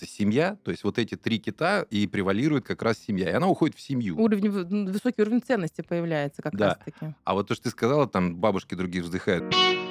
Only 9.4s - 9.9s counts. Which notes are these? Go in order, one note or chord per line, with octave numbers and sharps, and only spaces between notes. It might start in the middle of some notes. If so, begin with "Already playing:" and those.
Already playing: F#3 A#3 D#4 A#4
F#4